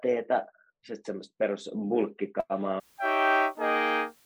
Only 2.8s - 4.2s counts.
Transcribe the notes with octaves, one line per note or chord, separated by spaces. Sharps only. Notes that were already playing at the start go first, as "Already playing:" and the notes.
D#4 G4 C#5 E5 G5
A#3 D#4 G#4 D#5 G5